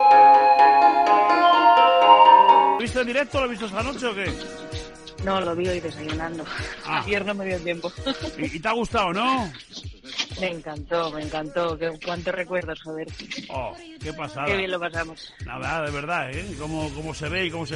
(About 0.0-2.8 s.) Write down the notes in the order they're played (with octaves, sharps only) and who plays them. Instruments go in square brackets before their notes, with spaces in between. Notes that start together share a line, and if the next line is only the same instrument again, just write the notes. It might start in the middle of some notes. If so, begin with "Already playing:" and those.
Already playing: [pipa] C4 [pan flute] G#5
[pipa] C#3
C#3
C#3
F4
G#3
F4
[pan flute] C6
[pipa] F4 [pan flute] A#5
[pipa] C4
G#3
G3
C#4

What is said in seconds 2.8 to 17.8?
he visto en directo lo he visto esta noche o qué? No, lo vi hoy desayunando. Ah. Ayer no me dio tiempo. ¿Y, y te ha gustado, no? me encantó, me encantó. Qué, cuántos recuerdos, joder. Oh, qué pasada. Qué bien lo pasamos. Nada, de verdad, ¿eh? Cómo, cómo se ve y cómo se